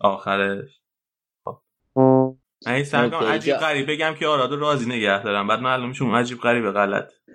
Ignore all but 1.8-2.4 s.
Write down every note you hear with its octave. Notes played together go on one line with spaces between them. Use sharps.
C3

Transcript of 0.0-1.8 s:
آخرش. خب.